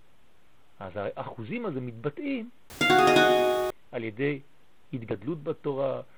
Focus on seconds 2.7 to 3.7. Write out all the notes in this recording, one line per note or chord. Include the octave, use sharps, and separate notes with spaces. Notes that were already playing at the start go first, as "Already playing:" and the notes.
F5
F#4
G#4
D#5
F#4